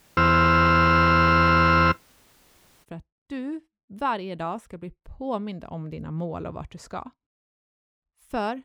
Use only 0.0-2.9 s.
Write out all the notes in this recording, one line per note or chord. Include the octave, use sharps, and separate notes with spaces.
E2 C5 E6 F6